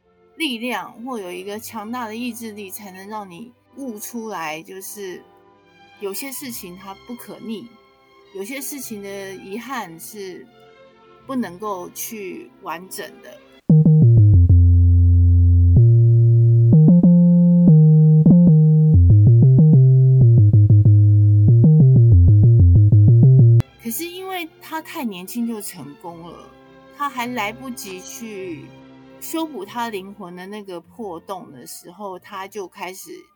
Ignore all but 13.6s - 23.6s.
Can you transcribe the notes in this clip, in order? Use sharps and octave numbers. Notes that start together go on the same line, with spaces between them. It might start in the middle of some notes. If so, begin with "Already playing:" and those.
D#3
D#3
A#2
G#2
F2
F2
A#2
D#3
F3
F3
D#3
D#3
F3
D#3
F2
G#2
A#2
C3
D#3
C3
A#2
G#2
G#2
G#2
G#2
A#2
D#3
C3
A#2
F2
G#2
A#2
F2
G#2
G#2
A#2
C3
A#2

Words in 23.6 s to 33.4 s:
可是因为他太年轻就成功了，他还来不及去。修补他灵魂的那个破洞的时候，他就开始